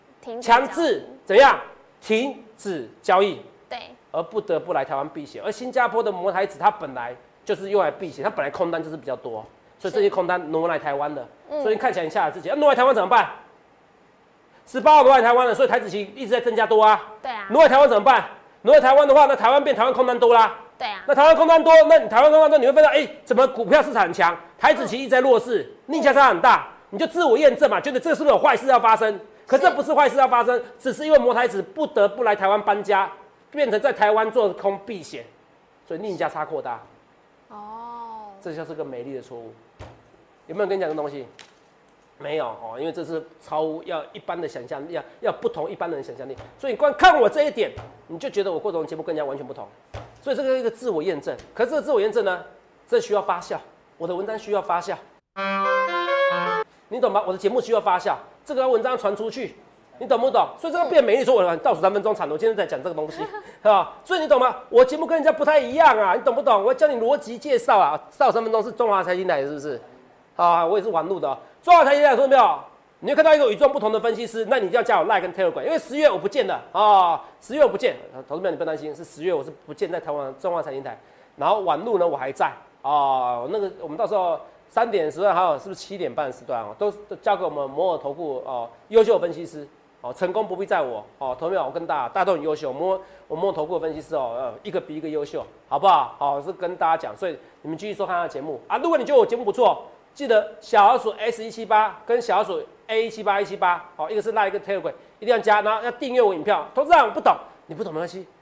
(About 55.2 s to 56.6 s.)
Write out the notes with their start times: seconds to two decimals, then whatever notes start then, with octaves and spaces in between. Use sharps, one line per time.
55.37 G3
55.64 C5
55.88 F4
56.07 C#5
56.31 F3
56.45 A4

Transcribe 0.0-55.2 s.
停强制怎样停止交易，对，而不得不来台湾避险。而新加坡的摩台子它本来就是用来避险，它本来空单就是比较多，所以这些空单挪来台湾的，所以看起来你下来自己，那挪来台湾怎么办？十八号挪来台湾了，所以台子期一直在增加多啊。对啊，挪来台湾怎么办？挪来台湾的话，那台湾变台湾空单多啦。对啊，那台湾空单多，那你台湾空单多，你会发现，哎、怎么股票市场很强，台子期一直在弱势，逆价差很大，你就自我验证嘛，觉得这个是不是有坏事要发生？可这不是坏事要发生，只是因为摩台子不得不来台湾搬家，变成在台湾做空避险，所以逆价差扩大，哦，这就是个美丽的错误。有没有跟你讲这个东西？没有哦，因为这是超要一般的想象力，要要不同一般人的想象力。所以你光看我这一点，你就觉得我过种节目跟人家完全不同。所以这个一个自我验证，可是这个自我验证呢，这需要发酵。我的文章需要发酵，